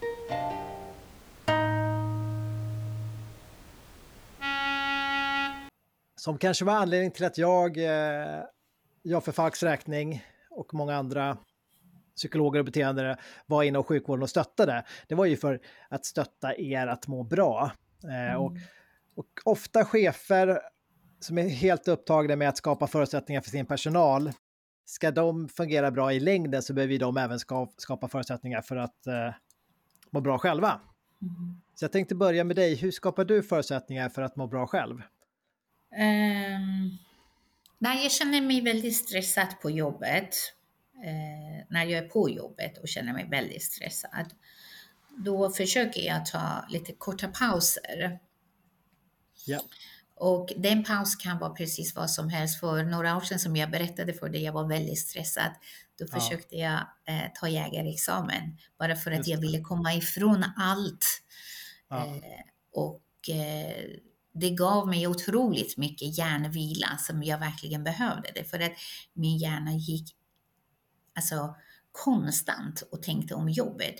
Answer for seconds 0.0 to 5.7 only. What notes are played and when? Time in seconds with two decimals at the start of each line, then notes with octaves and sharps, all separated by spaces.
0.02 A#4
0.28 F#2 C3 D4 D#5 F5 A5
0.50 F#2 G4
1.48 A2 D#4
4.41 C#4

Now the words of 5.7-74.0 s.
som kanske var anledningen till att jag, eh, jag för Falks räkning och många andra psykologer och beteendare var inom sjukvården och stöttade. Det var ju för att stötta er att må bra. Eh, mm. och och ofta chefer som är helt upptagna med att skapa förutsättningar för sin personal, ska de fungera bra i längden så behöver de även skapa förutsättningar för att eh, må bra själva. Mm. Så jag tänkte börja med dig, hur skapar du förutsättningar för att må bra själv? Um, när jag känner mig väldigt stressad på jobbet, eh, när jag är på jobbet och känner mig väldigt stressad, då försöker jag ta lite korta pauser Ja. Och den paus kan vara precis vad som helst. För några år sedan som jag berättade för dig, jag var väldigt stressad. Då ja. försökte jag eh, ta jägarexamen. Bara för att jag ville komma ifrån allt. Ja. Eh, och eh, det gav mig otroligt mycket hjärnvila som jag verkligen behövde. Det för att min hjärna gick alltså, konstant och tänkte om jobbet.